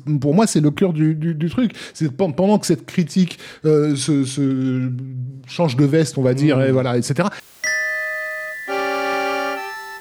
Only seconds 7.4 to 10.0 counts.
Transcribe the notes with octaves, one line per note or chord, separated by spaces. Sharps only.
D#5 A6 B6
C#4 G4 D5 F6
A5 E6